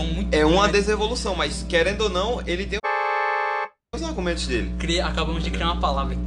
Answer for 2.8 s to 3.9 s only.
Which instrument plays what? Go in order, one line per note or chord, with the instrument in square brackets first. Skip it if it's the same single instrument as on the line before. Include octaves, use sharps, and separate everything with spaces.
[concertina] G#4 A4 C5 D5 C#6